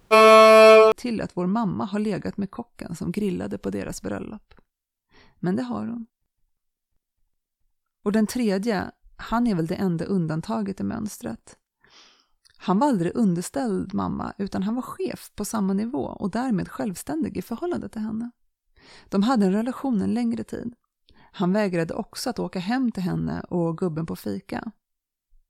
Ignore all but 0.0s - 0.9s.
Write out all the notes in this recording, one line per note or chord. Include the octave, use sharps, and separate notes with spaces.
A3